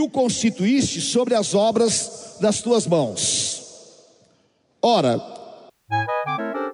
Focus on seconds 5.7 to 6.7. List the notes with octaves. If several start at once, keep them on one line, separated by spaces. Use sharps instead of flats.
A2 G#5
B4 D#5 G#5
D3 C4 G5 G#5 D6
A3 C4 E4 A#4 C#5 E5
C#4 D4 G4 A4 A#4 C5